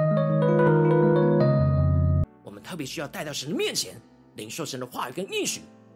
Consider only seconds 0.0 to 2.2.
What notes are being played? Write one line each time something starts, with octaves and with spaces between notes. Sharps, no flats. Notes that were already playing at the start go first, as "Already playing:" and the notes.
Already playing: D#3 D#5
G#3
C#5
D#3
B4
F4
B4
D#3 A#4
F4
B4
G#3
C#5
B3
C#3 D#5
F2
F2
F2